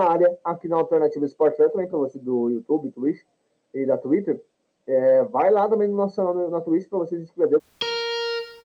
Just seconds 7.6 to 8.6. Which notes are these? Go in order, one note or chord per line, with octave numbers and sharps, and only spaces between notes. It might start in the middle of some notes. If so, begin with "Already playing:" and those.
A#4